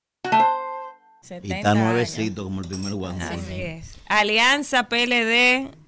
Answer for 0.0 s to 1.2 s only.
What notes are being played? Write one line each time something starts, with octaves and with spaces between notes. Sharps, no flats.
F#4
A3
C5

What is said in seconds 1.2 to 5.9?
70 Y está años. nuevecito como el primer guante. Así es. Alianza PLD,